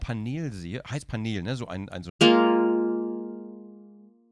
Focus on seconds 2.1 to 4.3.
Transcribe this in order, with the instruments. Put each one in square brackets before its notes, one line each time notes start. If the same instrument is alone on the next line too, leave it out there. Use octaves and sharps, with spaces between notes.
[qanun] G#3 A#3 F4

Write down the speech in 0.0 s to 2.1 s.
Panel sehe. Heißt Panel, ne? So ein, ein so